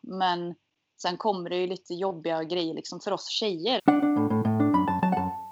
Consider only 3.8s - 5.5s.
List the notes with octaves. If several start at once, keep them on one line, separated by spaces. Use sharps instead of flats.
D4 F#5
D4
A2
A2
A2
D4
F#2 B5
F#2 A5
F#3 A5
F#5
F#2 A5